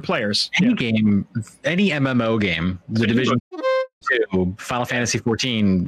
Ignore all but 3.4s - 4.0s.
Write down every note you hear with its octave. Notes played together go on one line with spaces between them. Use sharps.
F#4
D#4
C5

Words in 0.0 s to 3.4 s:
players. any game, any MMO game, the Division